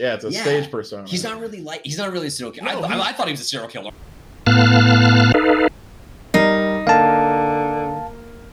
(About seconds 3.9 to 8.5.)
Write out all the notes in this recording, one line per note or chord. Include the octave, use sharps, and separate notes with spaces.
A2 B3 F5 A5 F6 F#6
D#4 A4 B4 F5
G3 D#4 A#4 C7
D3 A#3 F5 A5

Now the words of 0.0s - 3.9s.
Yeah, it's a Yeah. stage persona. He's not really like he's not really a serial killer. No, I, I, thought he was a serial killer.